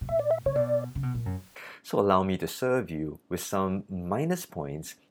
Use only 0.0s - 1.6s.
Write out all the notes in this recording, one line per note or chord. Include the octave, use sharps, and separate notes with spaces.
B2
A#2 E5
D5
E5
C#3 C#5
B2 D5
C#3
B2
A#2
F#2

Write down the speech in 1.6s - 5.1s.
So allow me to serve you with some minus points